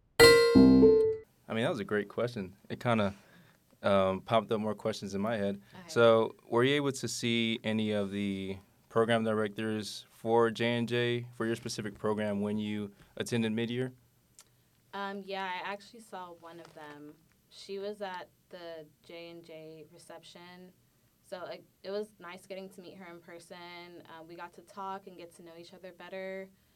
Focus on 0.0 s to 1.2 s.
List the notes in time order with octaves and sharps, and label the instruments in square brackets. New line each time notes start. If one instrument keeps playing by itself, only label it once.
[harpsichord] A#4 C5 [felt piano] B6
[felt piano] C2
A4